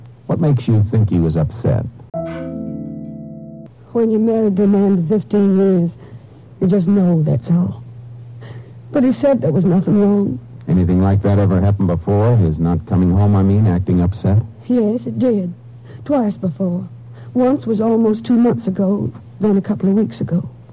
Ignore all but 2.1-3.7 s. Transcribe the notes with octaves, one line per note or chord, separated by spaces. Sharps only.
E2 E5
C4
A3
D3